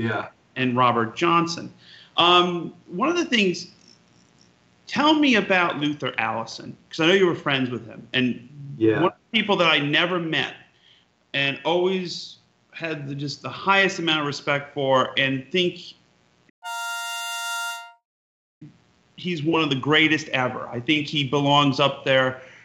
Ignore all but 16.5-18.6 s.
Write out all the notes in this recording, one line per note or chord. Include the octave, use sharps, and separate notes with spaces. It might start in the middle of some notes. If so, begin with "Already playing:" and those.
F5 A#5